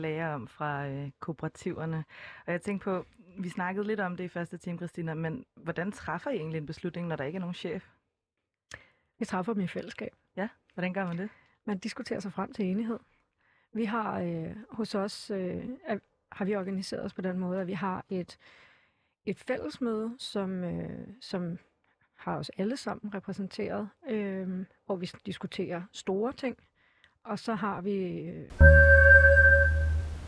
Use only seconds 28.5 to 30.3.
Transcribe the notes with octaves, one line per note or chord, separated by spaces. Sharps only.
D#2 C#5 G6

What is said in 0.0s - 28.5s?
lære om fra øh, kooperativerne. Og jeg tænkte på, vi snakkede lidt om det i første time, Christina, men hvordan træffer I egentlig en beslutning, når der ikke er nogen chef? Vi træffer dem i fællesskab. Ja, hvordan gør man det? Man diskuterer sig frem til enighed. Vi har øh, hos os, øh, er, har vi organiseret os på den måde, at vi har et, et fællesmøde, som, øh, som har os alle sammen repræsenteret, øh, hvor vi diskuterer store ting. Og så har vi,